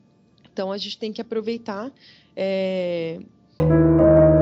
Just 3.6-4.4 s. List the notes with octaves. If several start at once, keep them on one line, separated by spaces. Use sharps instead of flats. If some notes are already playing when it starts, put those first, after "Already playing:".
Already playing: D#2 D#3 B4
E4
D#2 D#3 D#4
D#4